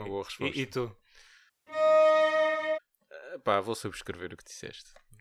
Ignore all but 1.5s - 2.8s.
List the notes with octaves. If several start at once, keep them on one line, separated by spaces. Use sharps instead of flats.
D#4 D#5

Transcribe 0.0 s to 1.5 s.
Uma boa resposta. E, e tu?